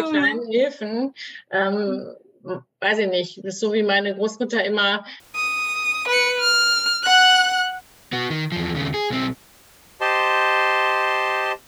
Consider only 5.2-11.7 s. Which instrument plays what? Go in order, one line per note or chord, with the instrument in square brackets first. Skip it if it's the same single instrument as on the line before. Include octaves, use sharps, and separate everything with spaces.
[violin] D#6
B4 C#7
F6
F#5 F#6
[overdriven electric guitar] B3 F#4
D#3
E2 F3
D#2 C#3
G#4
B1 C4
[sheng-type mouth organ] G4 C5 D#5 A5 C6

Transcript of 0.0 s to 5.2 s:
diese kleinen Hilfen. Ähm, weiß ich nicht, das ist so wie meine Großmutter immer